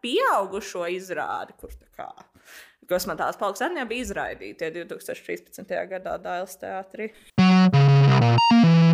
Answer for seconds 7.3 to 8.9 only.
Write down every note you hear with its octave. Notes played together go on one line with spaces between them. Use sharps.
F#3
C#3
C#3
C2
A#2
A#5
A#3
E3